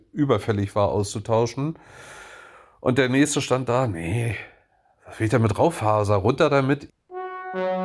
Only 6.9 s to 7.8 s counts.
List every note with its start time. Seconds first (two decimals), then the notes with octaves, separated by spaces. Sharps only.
7.12 F#4
7.54 F#3